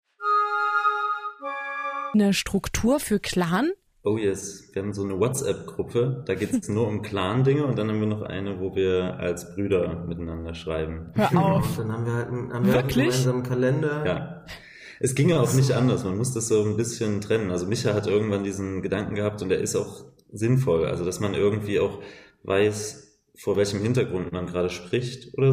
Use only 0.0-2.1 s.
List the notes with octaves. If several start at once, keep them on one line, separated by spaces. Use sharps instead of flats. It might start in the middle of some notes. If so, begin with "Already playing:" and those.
G#4 D#6 F6
C#4 D6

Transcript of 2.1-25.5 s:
eine Struktur für Clan? Oh yes, wir haben so eine WhatsApp-Gruppe, da geht es nur um Clan-Dinge und dann haben wir noch eine, wo wir als Brüder miteinander schreiben. Hör auf. Und dann haben wir halt einen, haben wir halt einen gemeinsamen Kalender. Ja. Es ging ja auch nicht anders. Man muss das so ein bisschen trennen. Also Micha hat irgendwann diesen Gedanken gehabt und der ist auch sinnvoll. Also dass man irgendwie auch weiß, vor welchem Hintergrund man gerade spricht oder